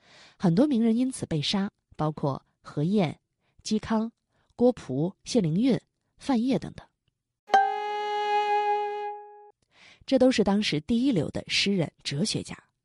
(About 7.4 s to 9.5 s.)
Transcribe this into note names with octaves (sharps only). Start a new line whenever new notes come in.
G#4 G5